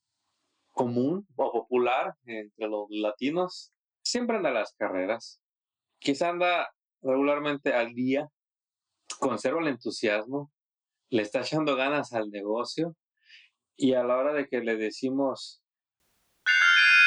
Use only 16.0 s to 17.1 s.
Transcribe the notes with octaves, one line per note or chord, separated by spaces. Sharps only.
F#6 G6 A6 C7 C#7 F7
F6 G#6 C7
F6 C7 D7 D#7
G#6 D#7